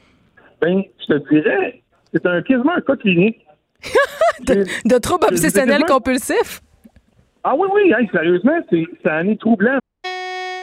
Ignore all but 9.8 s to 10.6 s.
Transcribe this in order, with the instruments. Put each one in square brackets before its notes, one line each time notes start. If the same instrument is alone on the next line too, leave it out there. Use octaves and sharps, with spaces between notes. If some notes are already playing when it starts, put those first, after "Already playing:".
[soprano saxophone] F#4